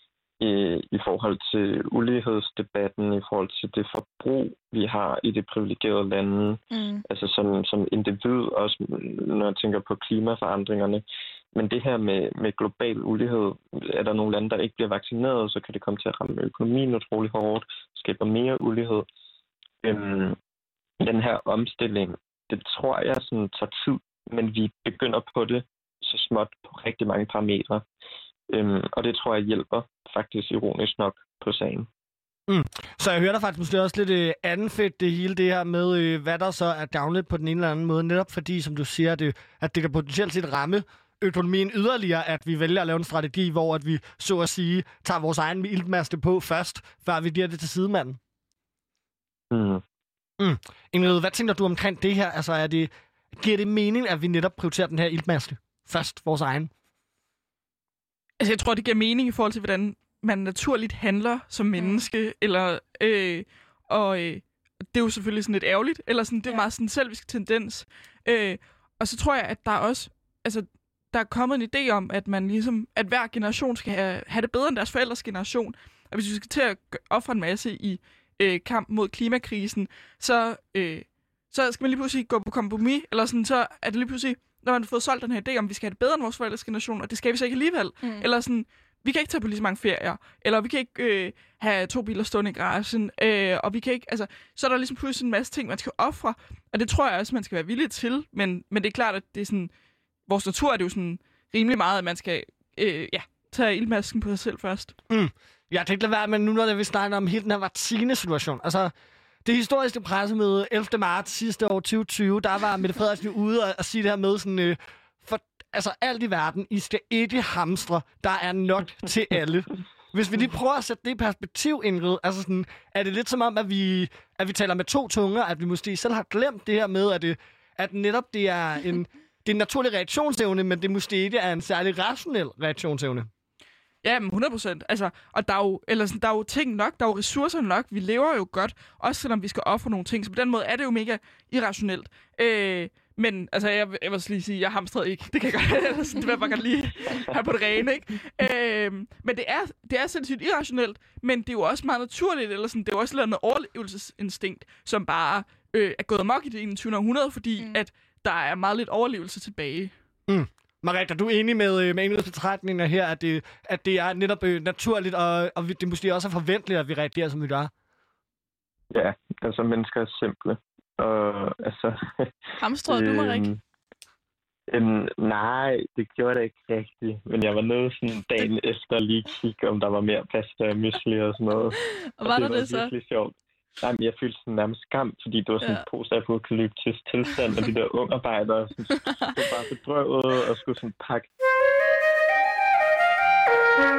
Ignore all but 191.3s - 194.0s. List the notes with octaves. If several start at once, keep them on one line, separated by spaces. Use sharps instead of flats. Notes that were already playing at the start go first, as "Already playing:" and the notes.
C5
C#5
D#5
D#5
D#5
G5
G#5
G5
F5
D#5
F5
G5
A#4
C#4